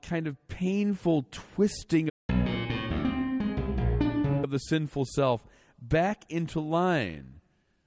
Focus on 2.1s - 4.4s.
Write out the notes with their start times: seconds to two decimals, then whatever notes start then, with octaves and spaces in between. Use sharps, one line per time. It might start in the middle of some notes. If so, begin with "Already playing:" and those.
2.29 B1
2.46 A#2
2.70 A2
2.90 D2
3.05 C4
3.40 G#3
3.57 C2
3.77 A#1
4.01 D4
4.24 C#3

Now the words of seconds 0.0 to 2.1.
kind of painful twisting